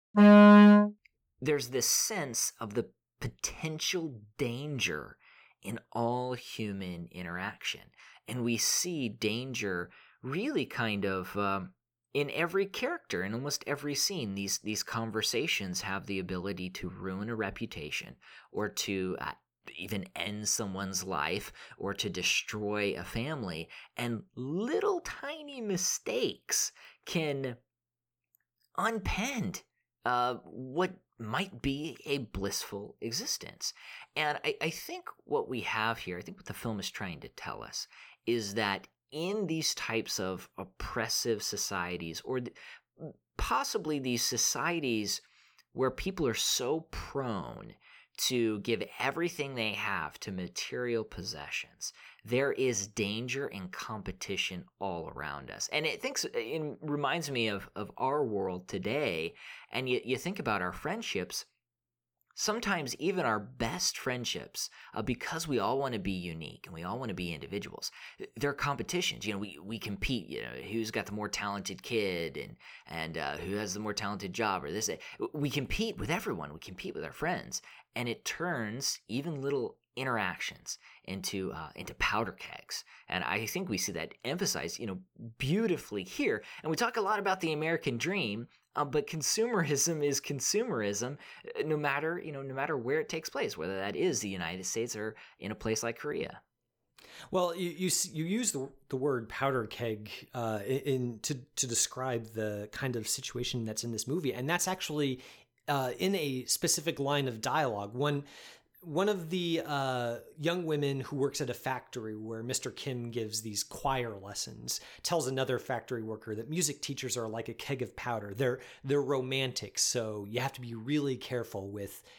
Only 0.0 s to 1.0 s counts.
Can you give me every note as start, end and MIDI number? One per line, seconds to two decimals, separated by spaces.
0.18 0.84 56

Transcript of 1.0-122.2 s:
There's this sense of the potential danger in all human interaction. And we see danger really kind of. Um, in every character, in almost every scene, these these conversations have the ability to ruin a reputation or to uh, even end someone's life or to destroy a family. And little tiny mistakes can unpend uh, what might be a blissful existence. And I, I think what we have here, I think what the film is trying to tell us, is that in these types of oppressive societies, or th- possibly these societies where people are so prone to give everything they have to material possessions. There is danger and competition all around us. And it thinks it reminds me of, of our world today. And you, you think about our friendships sometimes even our best friendships, uh, because we all want to be unique and we all want to be individuals, they're competitions. You know, we, we compete, you know, who's got the more talented kid and, and uh, who has the more talented job or this. We compete with everyone. We compete with our friends. And it turns even little interactions into uh, into powder kegs. And i think we see that emphasized you know beautifully here. And we talk a lot about the american dream uh, but consumerism is consumerism uh, no matter you know no matter where it takes place whether that is the united states or in a place like korea. Well, you you, you use the, the word powder keg uh, in to to describe the kind of situation that's in this movie, and that's actually uh, in a specific line of dialogue. One one of the uh, young women who works at a factory where Mr. Kim gives these choir lessons tells another factory worker that music teachers are like a keg of powder. They're they're romantic, so you have to be really careful with